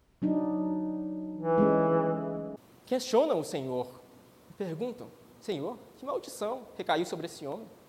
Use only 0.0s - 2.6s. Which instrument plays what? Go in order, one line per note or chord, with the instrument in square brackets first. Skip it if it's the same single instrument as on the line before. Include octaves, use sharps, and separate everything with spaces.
[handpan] F#3 D4 D#4
[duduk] E3
[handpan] G#3 A3 C#4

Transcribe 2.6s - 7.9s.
questionam o Senhor e perguntam: Senhor, que maldição recaiu sobre esse homem